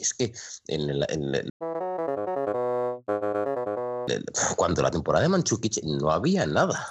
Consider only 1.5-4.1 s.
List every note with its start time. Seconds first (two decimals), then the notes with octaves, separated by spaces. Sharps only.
1.61 E3
1.75 E3
1.80 F#3
1.98 E3
2.08 C#3
2.17 G#2
2.27 F#3
2.36 C#3
2.47 G#2
2.54 B2
3.08 G#2
3.22 G#2
3.34 G#2
3.46 C#3
3.56 B2
3.66 G#2
3.77 B2